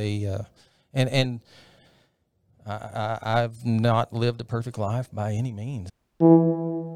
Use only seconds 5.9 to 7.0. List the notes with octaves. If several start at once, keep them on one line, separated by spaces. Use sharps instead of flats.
E3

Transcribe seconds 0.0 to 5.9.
they uh, and and I, I I've not lived a perfect life by any means.